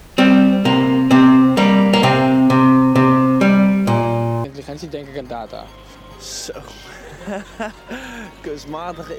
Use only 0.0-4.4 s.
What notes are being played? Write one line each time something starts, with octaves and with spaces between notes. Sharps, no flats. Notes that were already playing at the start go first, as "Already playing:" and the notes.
G3 C4
C3 A#3
C3 C4
G3 A#3
A#3
C3 C4
C3
C3
G3
A#2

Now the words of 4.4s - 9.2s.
intelligentie denk ik aan data. Zo. Kunstmatige